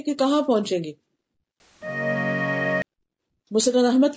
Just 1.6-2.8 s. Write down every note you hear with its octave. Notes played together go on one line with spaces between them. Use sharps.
C#3 F#3 A#3 C#4 D#5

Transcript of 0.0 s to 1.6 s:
کہ کہاں پہنچیں گے۔